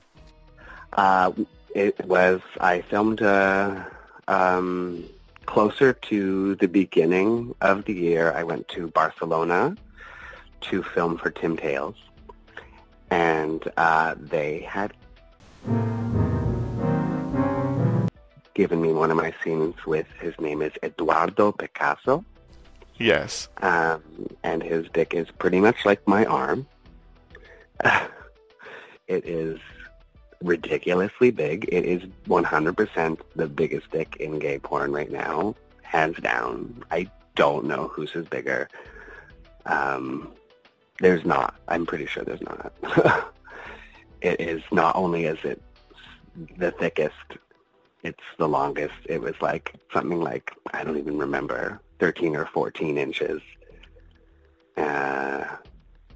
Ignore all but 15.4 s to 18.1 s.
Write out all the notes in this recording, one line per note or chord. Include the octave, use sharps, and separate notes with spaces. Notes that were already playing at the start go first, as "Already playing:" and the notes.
A2 C3 A#3
A1 E2 G#2 C3 D#3
A1 A#2 F#3
D#3 F#3 A#3 C4
G1 C3 C4 C#4
A#2 C#3 E3 F3 G3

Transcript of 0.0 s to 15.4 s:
Uh, it was, I filmed uh, um, closer to the beginning of the year. I went to Barcelona to film for Tim Tales. And uh, they had